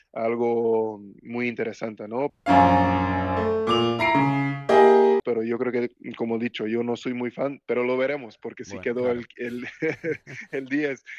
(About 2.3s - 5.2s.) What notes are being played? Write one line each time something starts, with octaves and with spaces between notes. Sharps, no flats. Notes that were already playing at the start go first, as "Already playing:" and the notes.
A#1 F#2 C#4 F5
A3
A#2 D6 F7
E4 A#5 C7 D7
C#3
A#3 E4 G4 G#4 D#5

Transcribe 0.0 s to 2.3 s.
algo muy interesante, ¿no?